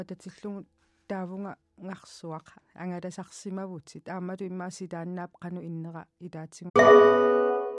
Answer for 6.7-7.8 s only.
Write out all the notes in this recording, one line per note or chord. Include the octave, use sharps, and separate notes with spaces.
B3 C#4 G#4 E5